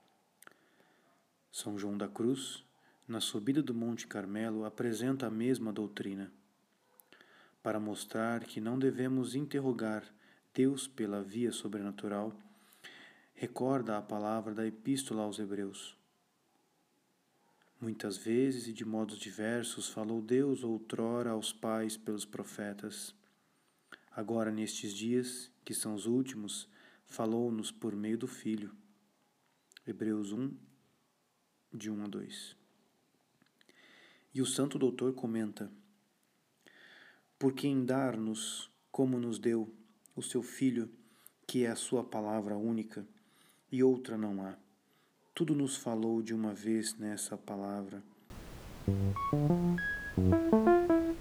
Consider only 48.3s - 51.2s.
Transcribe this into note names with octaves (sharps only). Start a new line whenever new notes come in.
G2
C#6
D3
F3
G#6
F#2
E4
A3
F4
E4